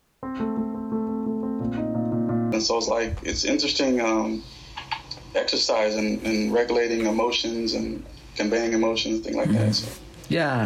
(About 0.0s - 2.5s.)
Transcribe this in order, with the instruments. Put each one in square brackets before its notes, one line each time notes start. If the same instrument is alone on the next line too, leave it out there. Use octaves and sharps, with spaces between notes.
[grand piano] C4
A3
A3
C4
A3
C4
A3
C4
A#2
D#4
A#2
A#2
A#2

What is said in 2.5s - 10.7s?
And so it's like it's interesting um, exercise in regulating emotions and conveying emotions, things like that. Mm-hmm. So Yeah.